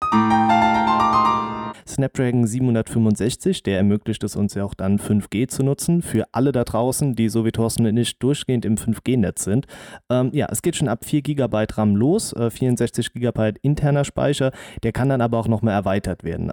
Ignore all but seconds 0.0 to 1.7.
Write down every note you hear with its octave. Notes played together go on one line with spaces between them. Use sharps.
D#6
A2 A#5 D6
G5 A#5
F5 A5
F5 A5
G5 A#5
A5 C6
A#5 D6
C6 D#6
A#5 D6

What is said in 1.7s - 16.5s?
Snapdragon 765, der ermöglicht es uns ja auch dann 5G zu nutzen. Für alle da draußen, die so wie Thorsten nicht durchgehend im 5G-Netz sind. Ähm, ja, es geht schon ab 4 GB RAM los, äh, 64 GB interner Speicher. Der kann dann aber auch nochmal erweitert werden.